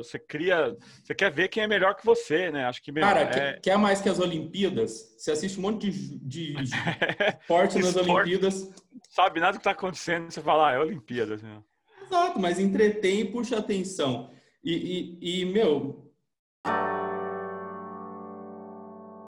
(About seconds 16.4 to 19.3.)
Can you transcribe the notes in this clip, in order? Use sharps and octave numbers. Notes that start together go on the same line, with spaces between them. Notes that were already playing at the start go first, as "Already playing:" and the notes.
G2 F#3 A3 D5